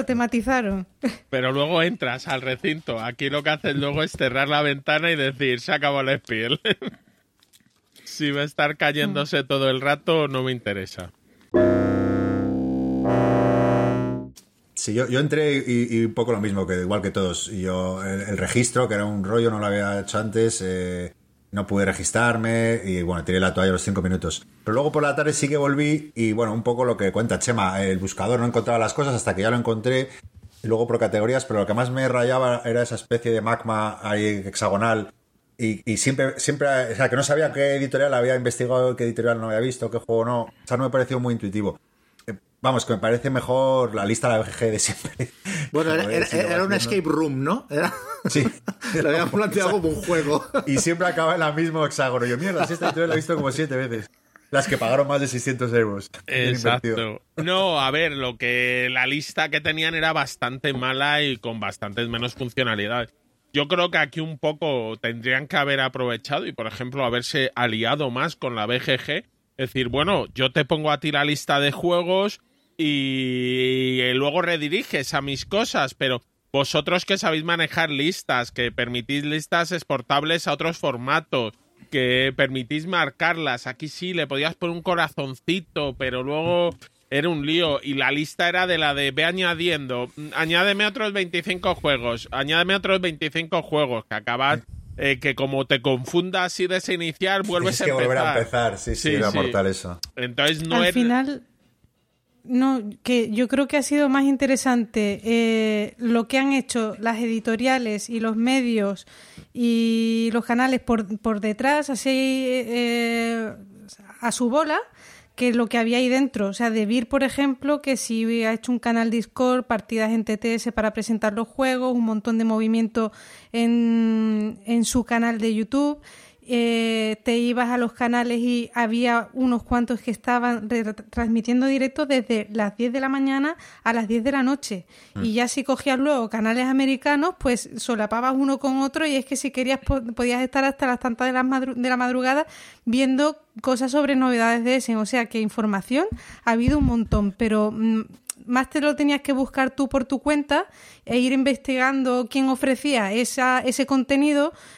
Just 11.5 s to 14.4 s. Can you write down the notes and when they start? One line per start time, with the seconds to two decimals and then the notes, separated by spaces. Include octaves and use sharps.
11.54 C2 G2 F4 D#5
13.04 G2 B2